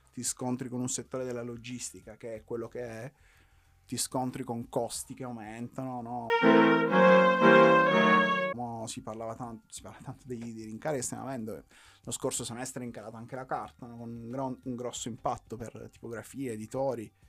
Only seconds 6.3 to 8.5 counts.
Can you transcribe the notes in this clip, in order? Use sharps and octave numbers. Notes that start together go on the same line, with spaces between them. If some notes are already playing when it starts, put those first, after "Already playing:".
Already playing: A#4
E3 A3 C4
F#3 A#3 C#4 C5
E3 G3 A#3 C#4 C5
D#3 F#3 A3 C#5